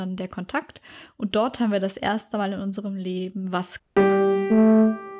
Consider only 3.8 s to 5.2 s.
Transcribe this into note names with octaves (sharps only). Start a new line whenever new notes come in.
G3 G4
A3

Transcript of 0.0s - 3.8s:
dann der Kontakt. Und dort haben wir das erste Mal in unserem Leben was